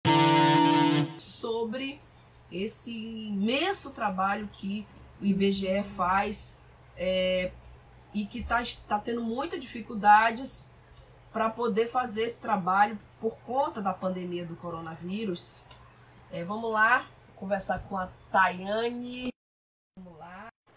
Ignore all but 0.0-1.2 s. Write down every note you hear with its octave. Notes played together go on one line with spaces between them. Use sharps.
D3 E3 D4 A#5